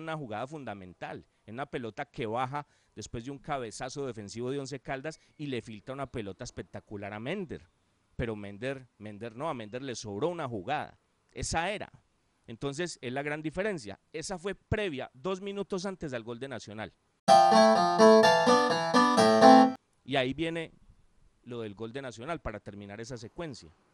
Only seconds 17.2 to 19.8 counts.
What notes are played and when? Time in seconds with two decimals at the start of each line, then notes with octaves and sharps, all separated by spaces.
17.28 F3 E5 G5
17.52 A3 E4
17.75 F3
17.99 A3 E4
18.23 E3 F5 A5
18.47 B3 D4
18.70 E3
18.94 B3 D4
19.17 A2 E5 G5
19.42 E3 A3 C4